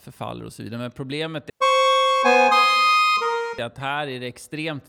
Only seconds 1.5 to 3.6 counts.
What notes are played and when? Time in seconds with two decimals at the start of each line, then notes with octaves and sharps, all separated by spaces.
1.61 C5 C#6
2.25 B3 C5 G#5
2.51 C6 D#6
3.21 A#4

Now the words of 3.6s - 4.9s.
är att här är det extremt